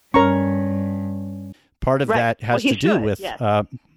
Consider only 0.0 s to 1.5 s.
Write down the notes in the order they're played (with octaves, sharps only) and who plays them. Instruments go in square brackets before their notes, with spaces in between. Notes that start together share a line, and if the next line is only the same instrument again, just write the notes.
[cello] G2 [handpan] C#4 C#5 [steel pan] A#4 A#5 C#6